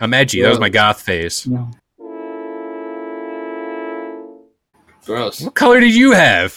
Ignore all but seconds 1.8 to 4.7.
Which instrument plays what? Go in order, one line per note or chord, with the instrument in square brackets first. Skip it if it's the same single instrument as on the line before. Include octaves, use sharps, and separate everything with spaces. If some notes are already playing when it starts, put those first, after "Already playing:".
[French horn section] A#3 C#4 E4 F4 A4